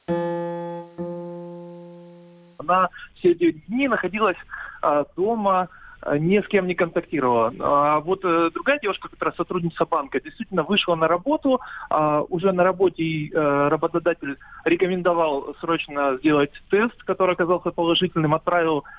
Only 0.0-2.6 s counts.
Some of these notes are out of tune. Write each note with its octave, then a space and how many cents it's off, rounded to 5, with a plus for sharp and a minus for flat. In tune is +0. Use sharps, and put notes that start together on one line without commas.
F3 -35
F3 -15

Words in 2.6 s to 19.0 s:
Она все эти дни находилась а, дома, ни с кем не контактировала. А вот э, другая девушка, которая сотрудница банка, действительно вышла на работу. А уже на работе э, работодатель рекомендовал срочно сделать тест, который оказался положительным, отправил